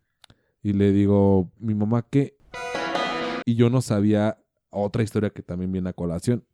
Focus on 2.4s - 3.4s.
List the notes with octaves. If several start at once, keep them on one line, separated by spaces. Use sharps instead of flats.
B4 F5 F#5 D#6
C#4 E4 B4
B3 E4 B4 F5
E3 F3 A#3 C4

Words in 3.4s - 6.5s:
Y yo no sabía otra historia que también viene a colación.